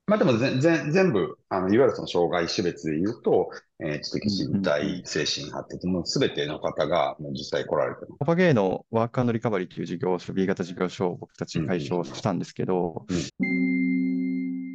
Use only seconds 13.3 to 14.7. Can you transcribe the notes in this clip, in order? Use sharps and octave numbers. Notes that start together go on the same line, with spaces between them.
F#3 C4 C7